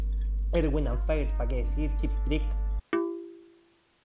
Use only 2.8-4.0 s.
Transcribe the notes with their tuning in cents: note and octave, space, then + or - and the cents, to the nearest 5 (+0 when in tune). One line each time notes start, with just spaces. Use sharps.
E4 +45 G4 +0